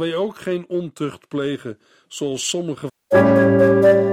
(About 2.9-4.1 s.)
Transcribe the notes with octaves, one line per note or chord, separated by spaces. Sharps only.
A2 G3 C#4 G4 C#5
C#5
C#5
D5